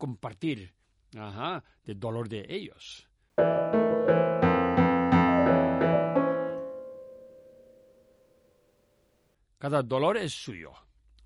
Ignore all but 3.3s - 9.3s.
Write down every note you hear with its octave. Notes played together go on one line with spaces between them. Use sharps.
E3 D5
D#5
D5
A3 A#4
B4
C#5
E3 C5
F2 A#4
F2 B4
F2
D#5
D5
E3 C#5
E3
D5
C#4 C5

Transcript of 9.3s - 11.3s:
Cada dolor es suyo.